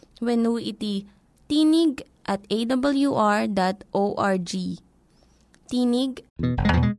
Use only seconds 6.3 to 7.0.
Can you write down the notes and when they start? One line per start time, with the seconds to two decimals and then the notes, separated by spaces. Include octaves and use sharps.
6.39 E2 B2
6.57 F1
6.65 G#3
6.73 E2 F3
6.77 B2
6.83 G#3